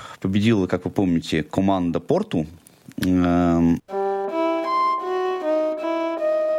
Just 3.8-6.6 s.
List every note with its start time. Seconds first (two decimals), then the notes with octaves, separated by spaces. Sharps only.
3.90 G3
4.31 E4
4.67 C6
5.02 F#4
5.45 D#4
5.80 E4
6.20 D#5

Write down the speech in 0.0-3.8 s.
победила, как вы помните, команда Порту. Э,